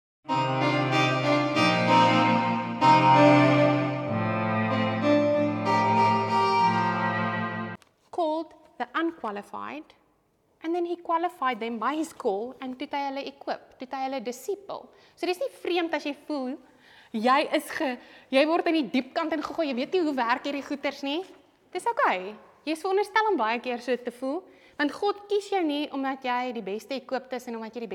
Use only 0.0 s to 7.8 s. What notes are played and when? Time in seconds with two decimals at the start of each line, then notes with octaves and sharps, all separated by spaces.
0.29 C3 D#3 C4 D#4
0.60 D4 F4
0.92 D#4 G4
1.23 D4 F4
1.55 A#2 F3 D#4 G4
1.86 C4 D#4
2.81 C3 F3 C4 D#4
3.13 D4
4.08 A2 F3
4.70 C4
5.02 D4
5.33 A2 F3 D4
5.65 G4 A#4
5.96 G4 A#4
6.28 G4 A#4
6.60 A2 F3